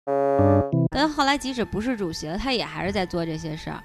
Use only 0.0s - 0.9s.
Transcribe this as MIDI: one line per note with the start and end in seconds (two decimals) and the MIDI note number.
0.07 0.69 49
0.39 0.61 43
0.39 0.61 62
0.73 0.86 48
0.73 0.86 52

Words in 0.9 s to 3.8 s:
但后来即使不是主席了，他也还是在做这些事儿。